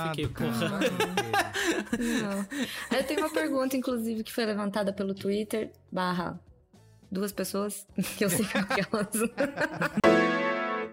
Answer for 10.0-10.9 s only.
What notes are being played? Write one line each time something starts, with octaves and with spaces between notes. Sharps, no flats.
F3 A3 B3 E4 C#5